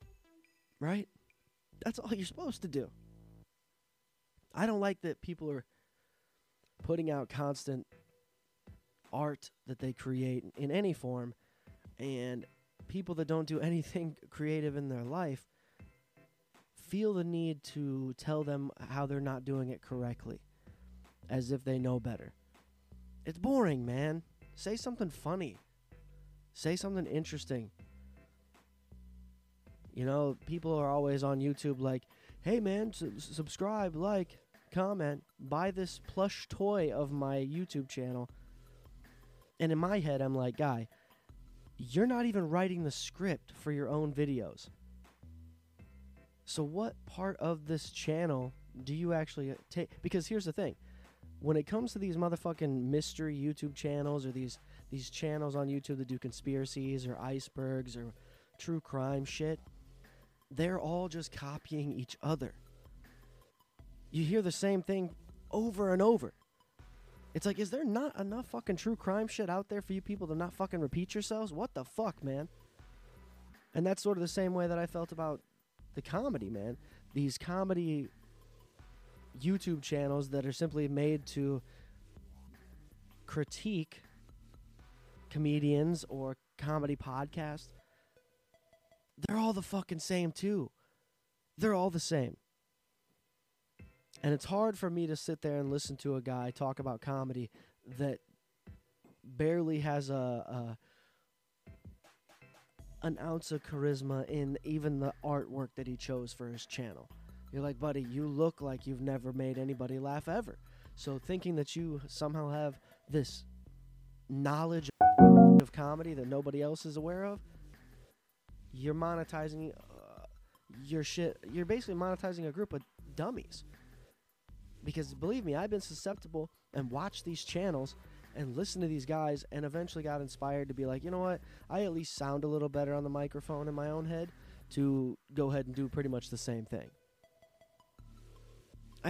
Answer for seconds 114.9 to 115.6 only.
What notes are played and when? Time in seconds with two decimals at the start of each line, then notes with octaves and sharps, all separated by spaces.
115.01 F#5
115.18 C3 F#3 A#3 F#5
115.36 F5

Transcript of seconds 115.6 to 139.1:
of comedy that nobody else is aware of, you're monetizing uh, your shit. You're basically monetizing a group of dummies. Because believe me, I've been susceptible and watched these channels and listened to these guys and eventually got inspired to be like, you know what? I at least sound a little better on the microphone in my own head to go ahead and do pretty much the same thing. I